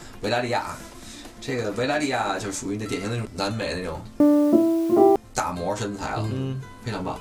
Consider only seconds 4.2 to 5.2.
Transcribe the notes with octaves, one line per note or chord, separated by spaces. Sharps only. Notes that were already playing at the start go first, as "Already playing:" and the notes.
Already playing: D4
E4
F4
E4 G4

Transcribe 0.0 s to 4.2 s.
维拉利亚。这个维拉利亚就属于那典型的那种南美那种